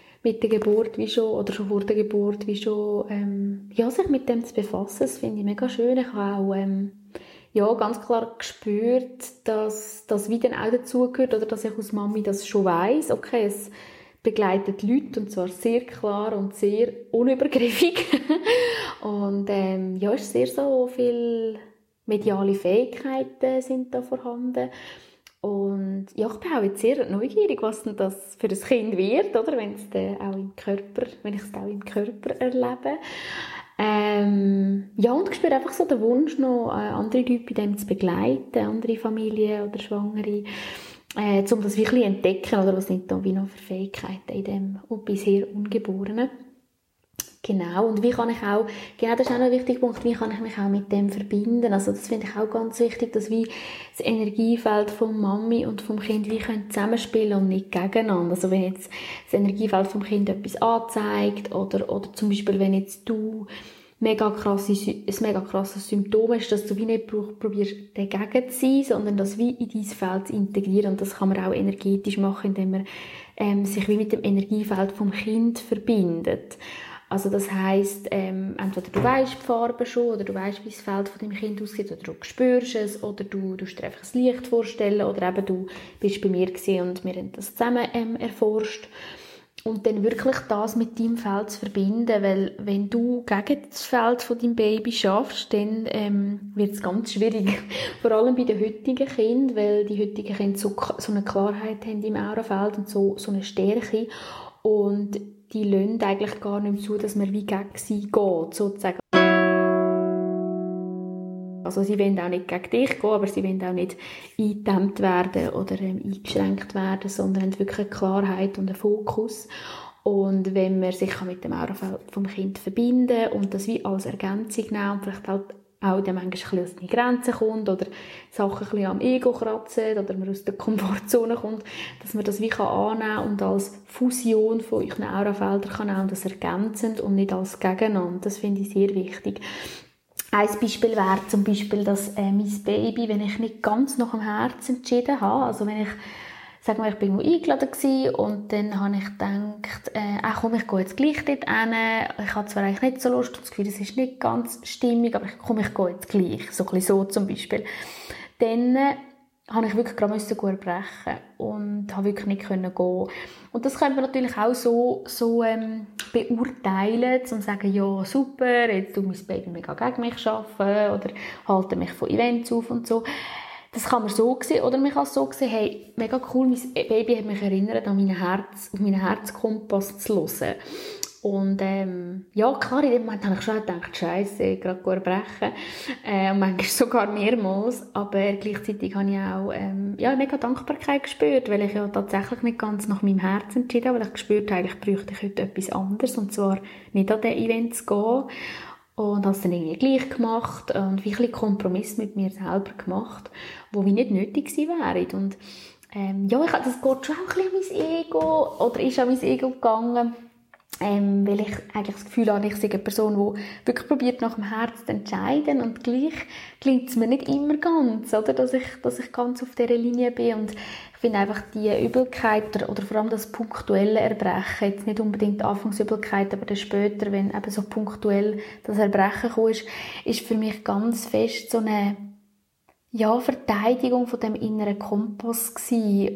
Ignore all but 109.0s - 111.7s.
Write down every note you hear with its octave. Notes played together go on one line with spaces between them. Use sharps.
F#3 E4 C#5